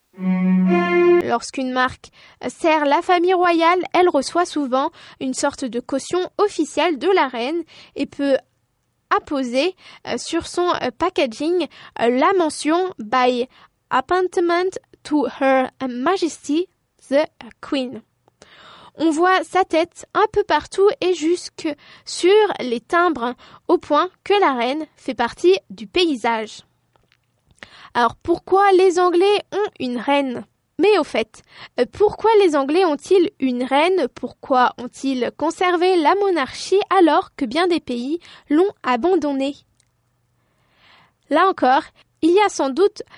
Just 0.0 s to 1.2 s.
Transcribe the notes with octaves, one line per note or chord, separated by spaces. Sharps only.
F#3
F4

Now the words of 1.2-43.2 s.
Lorsqu'une marque sert la famille royale, elle reçoit souvent une sorte de caution officielle de la reine et peut apposer euh, sur son packaging la mention by appointment to Her Majesty Queen. On voit sa tête un peu partout et jusque sur les timbres au point que la reine fait partie du paysage. Alors pourquoi les Anglais ont une reine? Mais au fait, euh, pourquoi les Anglais ont-ils une reine? Pourquoi ont-ils conservé la monarchie alors que bien des pays l'ont abandonnée? Là encore, il y a sans doute